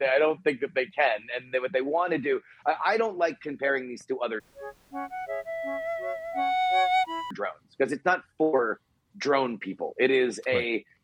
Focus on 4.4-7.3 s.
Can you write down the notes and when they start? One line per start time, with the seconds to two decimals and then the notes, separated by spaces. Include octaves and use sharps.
4.55 G#4 C#5
4.91 C#4 F#5
5.10 F#5
5.27 G#4 C#5 E5
5.45 E5
5.63 C#4
5.99 F#4 C#5
6.34 C#4 F#5
6.71 F#4 C#5
7.06 E4 B5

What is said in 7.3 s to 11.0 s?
drones because it's not for drone people. It is a,